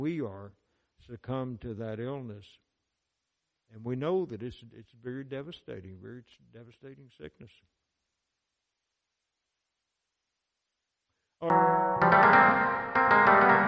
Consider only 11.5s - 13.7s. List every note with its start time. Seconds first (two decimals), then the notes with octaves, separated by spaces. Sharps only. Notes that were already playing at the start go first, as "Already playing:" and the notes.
Already playing: E3 F#3
12.02 F3 G3
12.12 G3 A3
12.23 G#3 A#3
12.33 A#3 C4
12.95 A#3 C4
13.11 G#3 A#3
13.27 G3 A3
13.41 B3
13.49 A#3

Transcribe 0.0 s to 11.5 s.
we are succumb to that illness. And we know that it's, it's very devastating, very devastating sickness. All